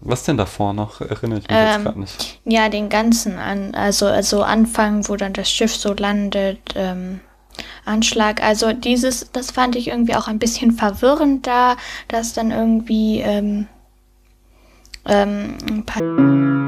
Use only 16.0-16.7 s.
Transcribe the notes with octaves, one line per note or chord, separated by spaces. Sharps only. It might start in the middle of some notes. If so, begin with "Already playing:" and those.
Already playing: E3
C#3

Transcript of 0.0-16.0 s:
Was denn davor noch? Erinnere ich mich jetzt Ähm, gerade nicht. Ja, den ganzen an, also also Anfang, wo dann das Schiff so landet, ähm, Anschlag. Also dieses, das fand ich irgendwie auch ein bisschen verwirrend da, dass dann irgendwie ähm, ähm,